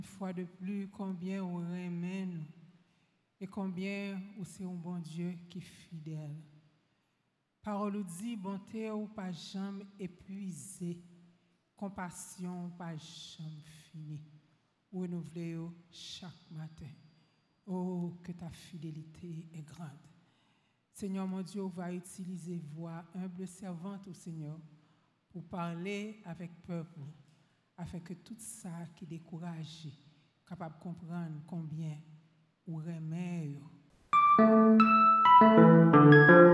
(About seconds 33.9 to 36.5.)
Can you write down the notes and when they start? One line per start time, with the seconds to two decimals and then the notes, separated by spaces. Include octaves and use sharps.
34.13 D6
34.39 A3
34.80 E6
35.25 B5
35.41 A3
35.57 E3
35.93 D3
36.12 G#6
36.29 F3